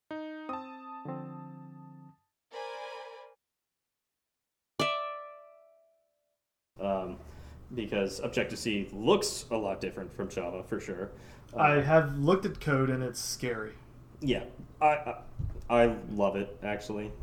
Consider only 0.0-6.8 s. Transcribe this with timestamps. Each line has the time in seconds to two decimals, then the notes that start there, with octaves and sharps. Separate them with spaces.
0.11 D#4
0.49 C4 A5 D#6
1.05 D3 F3 C4
2.50 A#4 C5 D5 G#5 B5
4.79 D5 E5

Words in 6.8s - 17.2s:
um, because Objective C looks a lot different from Java for sure. Uh, I have looked at code and it's scary. yeah, I, I I love it actually.